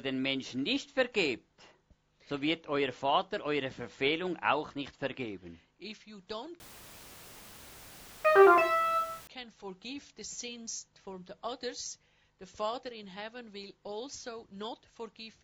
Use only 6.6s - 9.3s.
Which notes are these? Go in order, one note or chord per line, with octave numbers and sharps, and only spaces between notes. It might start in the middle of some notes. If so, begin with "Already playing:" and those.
D#5
G4
F4
E5